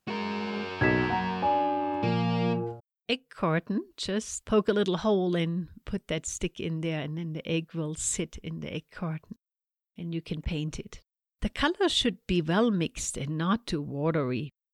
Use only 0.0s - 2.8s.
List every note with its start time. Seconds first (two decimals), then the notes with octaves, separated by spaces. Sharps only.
0.08 G#3 F#4 A#4
0.81 B1 F#3 A#3 G#6 B6 E7
1.10 F#3 A#3 F#5 A#5
1.42 D4 D5 G#5
2.03 A#2 F3 A#3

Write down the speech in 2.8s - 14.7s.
egg carton. Just poke a little hole and put that stick in there, and then the egg will sit in the egg carton and you can paint it. The color should be well mixed and not too watery.